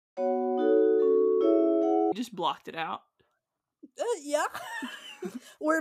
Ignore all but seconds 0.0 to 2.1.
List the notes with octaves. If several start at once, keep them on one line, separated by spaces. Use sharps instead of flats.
B3 F#4 C#5 F#5
D#4 F#4 A4
C#4 F#4 A4
E4 G#4 C#5 E5
E4 G#4 C#5 F#5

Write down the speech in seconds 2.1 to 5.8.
just blocked it out. Uh, yeah. or